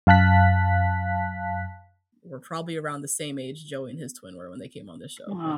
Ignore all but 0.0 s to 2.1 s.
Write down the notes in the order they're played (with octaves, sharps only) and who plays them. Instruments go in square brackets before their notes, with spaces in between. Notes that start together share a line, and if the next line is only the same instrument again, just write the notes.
[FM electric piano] F#2 F5 A5 F#6 B6